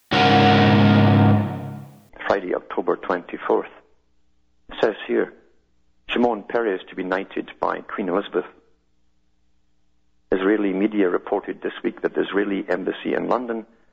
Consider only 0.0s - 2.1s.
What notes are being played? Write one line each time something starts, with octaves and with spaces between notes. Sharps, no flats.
G#2 C#3 F#4 A#4